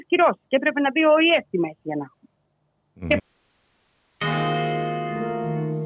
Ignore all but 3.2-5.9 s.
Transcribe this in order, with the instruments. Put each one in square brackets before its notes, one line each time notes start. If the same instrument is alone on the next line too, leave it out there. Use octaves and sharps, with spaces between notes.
[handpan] D#3 A#3 [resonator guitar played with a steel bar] G#3 C4 [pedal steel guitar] F4 F#4 D#5
[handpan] A3 A#4
D#3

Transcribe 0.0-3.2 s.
κυρώσεις. Και έπρεπε να μπει ο ΟΗΕ στη μέση για να έχουμε. Και